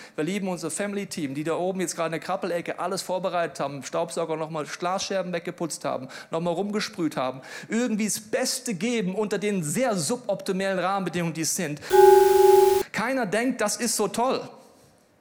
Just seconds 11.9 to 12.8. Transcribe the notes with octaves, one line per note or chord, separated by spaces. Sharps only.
F#4 G4 G#5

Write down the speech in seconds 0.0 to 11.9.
Wir lieben unser Family-Team, die da oben jetzt gerade in der Krabbelecke alles vorbereitet haben, Staubsauger nochmal Glasscherben weggeputzt haben, nochmal rumgesprüht haben. Irgendwie das Beste geben unter den sehr suboptimalen Rahmenbedingungen, die es sind.